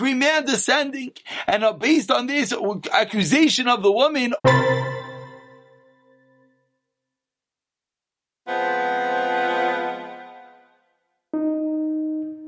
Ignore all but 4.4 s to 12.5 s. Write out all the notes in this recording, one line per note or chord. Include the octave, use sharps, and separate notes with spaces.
C3 C4 A#4 C5 B5 A6
F3 G#3 B3 C4 F4
D#4